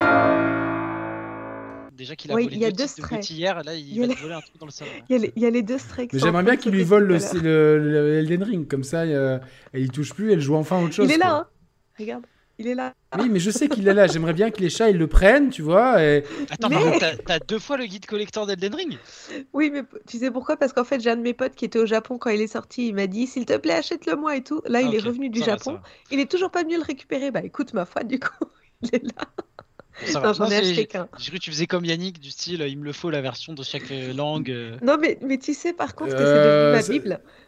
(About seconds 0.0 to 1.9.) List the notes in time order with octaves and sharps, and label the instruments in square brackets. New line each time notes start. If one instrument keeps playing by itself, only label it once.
[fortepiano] A1 A2 D#5 F5 D6 F6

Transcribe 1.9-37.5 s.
Déjà qu'il a Oui, volé il y a deux deux de Stray. Gauthier hier, là il, Il y a va les- te voler un truc dans le salon. Il y, a les, il y a les deux strikes. Mais j'aimerais bien qu'il lui vole le, le, le Elden Ring. Comme ça, euh, elle y touche plus, elle joue enfin à autre chose. Il est là, hein Regarde, il est là. Oui, mais je sais qu'il est là. J'aimerais bien que les chats, ils le prennent, tu vois. Et... Attends, Mais- par contre, t'as- deux fois le guide collector d'Elden Ring Oui, mais tu sais pourquoi? Parce qu'en fait, j'ai un de mes potes qui était au Japon quand il est sorti. Il m'a dit, s'il te plaît, achète-le moi et tout. Là, Ah, il est ok. revenu du Ça Japon. va. Il est toujours pas venu le récupérer. Bah écoute, ma foi, du coup, il est là. Ça va. Non, j'en ai acheté qu'un. J'ai cru que tu faisais comme Yannick, du style, il me le faut la version de chaque euh, langue. euh. Non, mais, mais tu sais par contre que c'est Euh, devenu ma Bible.